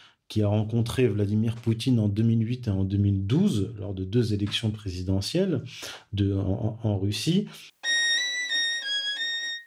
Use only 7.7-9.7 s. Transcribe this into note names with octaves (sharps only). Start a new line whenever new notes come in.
A#6
B6
A#6
G#6
A#6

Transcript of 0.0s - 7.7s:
qui a rencontré Vladimir Poutine en 2008 et en 2012 lors de deux élections présidentielles de, en, en Russie